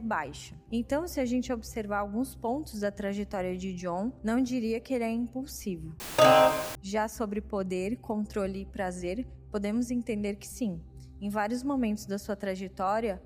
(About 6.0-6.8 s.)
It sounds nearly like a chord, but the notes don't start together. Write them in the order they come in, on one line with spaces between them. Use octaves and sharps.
D#4 D3 C4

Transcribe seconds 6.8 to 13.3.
Já sobre poder, controle e prazer, podemos entender que sim. Em vários momentos da sua trajetória,